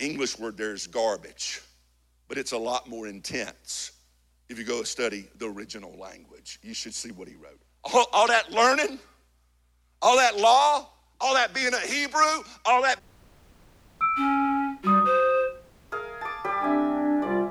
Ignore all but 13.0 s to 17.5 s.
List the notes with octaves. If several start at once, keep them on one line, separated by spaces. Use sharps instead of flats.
E6 D7
C#4
G3 F#4 D#6
C5
G#4 A#4 F5
A5 D6
G3 G4 A4
G3 C4 D4 E5 G#5
C2 G3 F4 D5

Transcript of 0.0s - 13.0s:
English word there is garbage, but it's a lot more intense if you go study the original language. You should see what he wrote. All, all that learning, all that law, all that being a Hebrew, all that